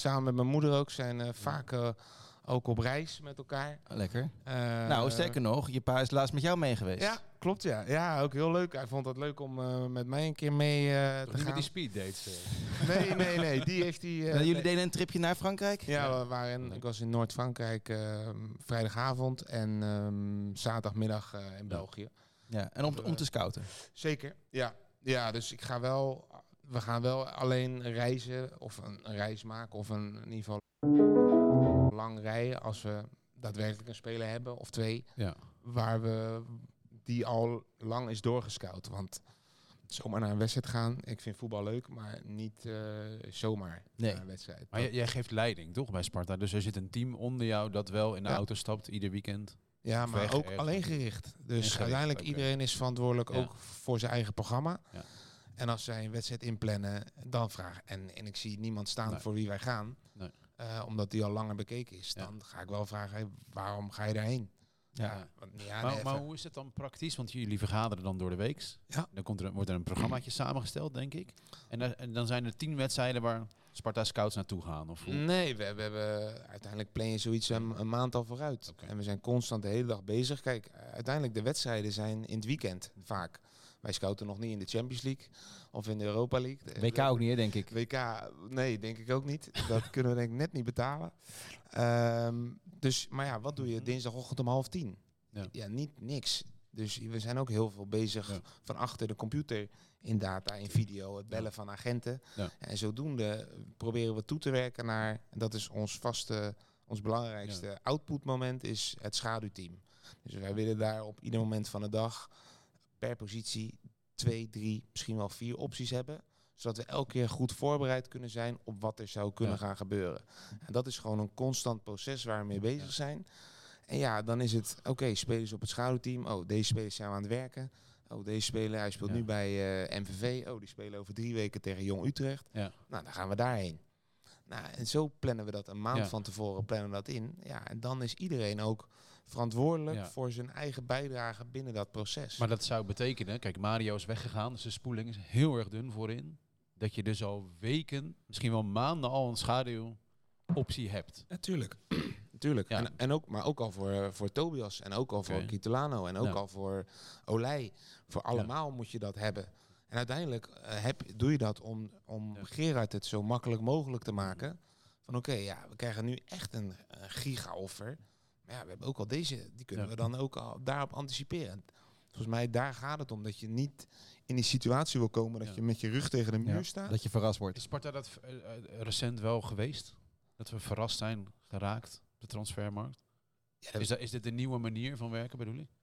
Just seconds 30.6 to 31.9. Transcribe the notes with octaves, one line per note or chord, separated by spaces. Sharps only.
D3
G#3
B3
E4
C3
F1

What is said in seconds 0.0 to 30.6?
Samen met mijn moeder ook zijn vaak ook op reis met elkaar. Lekker. Uh, nou, sterker nog, je pa is laatst met jou mee geweest. Ja, klopt ja. Ja, ook heel leuk. Hij vond het leuk om uh, met mij een keer mee uh, te niet gaan. met die speed dates? nee, nee, nee. Die heeft hij... jullie nee. deden een tripje naar Frankrijk? Ja, we waren in, ik was in Noord-Frankrijk ehm, vrijdagavond en um, zaterdagmiddag in. België. Ja, en om, om te scouten? Zeker, ja. Ja, dus ik ga wel we gaan wel alleen reizen of een, een, reis maken of een, in ieder geval